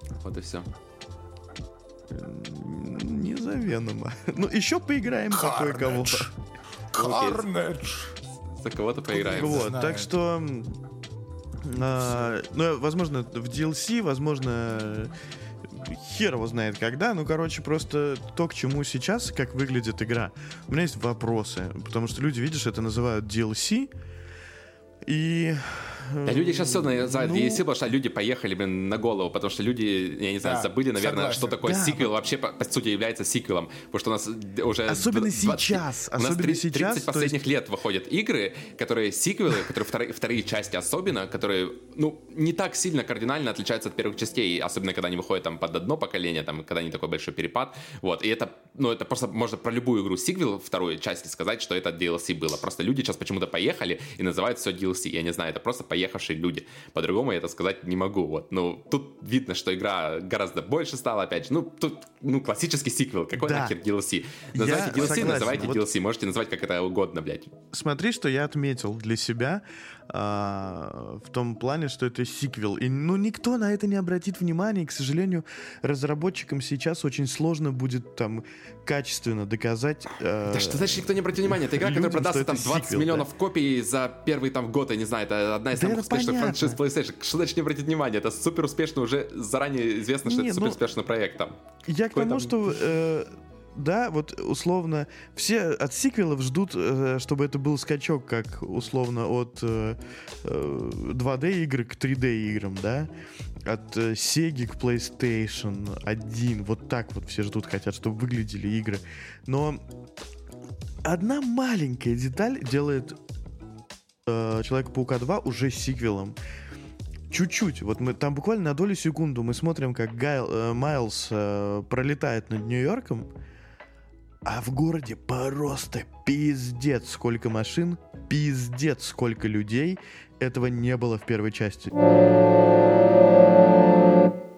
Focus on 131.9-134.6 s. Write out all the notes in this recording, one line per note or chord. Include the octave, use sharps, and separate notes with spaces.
A2 F3 F#3 D4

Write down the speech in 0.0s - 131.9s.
Вот и все. Не за Венома. Ну, еще поиграем за кое-кого. Карнедж. За кого-то поиграем. Вот, так что а, ну, возможно, в DLC, возможно, хер его знает когда. Ну, короче, просто то, к чему сейчас, как выглядит игра. У меня есть вопросы, потому что люди, видишь, это называют DLC. И да, люди сейчас все называют ну... DLC, потому что люди поехали, блин, на голову, потому что люди, я не знаю, да, забыли, наверное, согласен. что такое да. сиквел вообще, по, по сути, является сиквелом, потому что у нас уже... Особенно 20, сейчас, у нас особенно 30, сейчас. 30 последних есть... лет выходят игры, которые сиквелы, которые вторые, вторые части особенно, которые, ну, не так сильно кардинально отличаются от первых частей, особенно когда они выходят там под одно поколение, там, когда не такой большой перепад, вот, и это, ну, это просто можно про любую игру сиквел второй части сказать, что это DLC было, просто люди сейчас почему-то поехали и называют все DLC, я не знаю, это просто поехавшие люди. По-другому я это сказать не могу. Вот. Ну, тут видно, что игра гораздо больше стала, опять же. Ну, тут ну, классический сиквел. Какой да. нахер DLC? Называйте я DLC, согласен. называйте вот DLC. Можете назвать как это угодно, блядь. Смотри, что я отметил для себя а, в том плане, что это сиквел. И, ну, никто на это не обратит внимания. И, к сожалению, разработчикам сейчас очень сложно будет там качественно доказать... А, да что значит никто не обратит внимания? Это игра, людям, которая продастся там 20 сиквел, миллионов да? копий за первый там год, я не знаю, это одна из да самых успешных франшиз PlayStation. Что значит не обратить внимания? Это супер успешно, уже заранее известно, что не, это супер успешный ну, проект там. Я к тому, там... что э, да, вот условно, все от сиквелов ждут, э, чтобы это был скачок, как условно от 2D э, игр к 3D играм, да, от Sega к PlayStation 1, вот так вот все ждут, хотят, чтобы выглядели игры. Но одна маленькая деталь делает э, Человека-паука 2 уже сиквелом. Чуть-чуть. Вот мы там буквально на долю секунду мы смотрим, как Гайл, э, Майлз э, пролетает над Нью-Йорком, а в городе просто пиздец сколько машин, пиздец сколько людей. Этого не было в первой части.